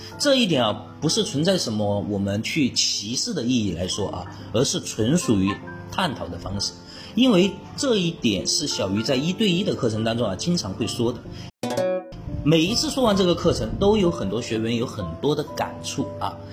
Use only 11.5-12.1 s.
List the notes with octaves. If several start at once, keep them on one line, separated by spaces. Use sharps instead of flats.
B3
B2
F#3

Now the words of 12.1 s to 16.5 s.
每一次说完这个课程，都有很多学员有很多的感触啊，